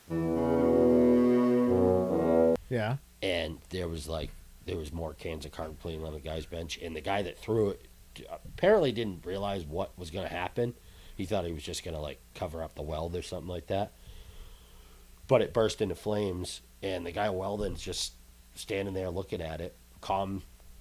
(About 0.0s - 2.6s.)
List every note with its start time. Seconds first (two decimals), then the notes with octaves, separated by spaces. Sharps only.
0.09 E2 E3
0.36 C#3
0.56 C#3
0.62 B2
1.68 F#2
2.09 E2